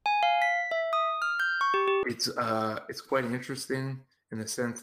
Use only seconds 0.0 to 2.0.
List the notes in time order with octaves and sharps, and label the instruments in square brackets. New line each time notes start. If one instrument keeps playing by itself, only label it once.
[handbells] G#5
F5
B6
E5
D#6
F6
G6
C#6
G4
G4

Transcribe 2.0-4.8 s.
it's uh it's quite interesting in the sense